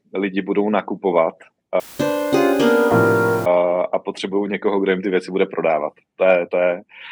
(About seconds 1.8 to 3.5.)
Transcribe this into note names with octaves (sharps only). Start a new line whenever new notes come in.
D4 B4 C5
C#4 F4 G4 G#4 F#5
A#3 B3 D4 A#4
A2 C3 F3 A#4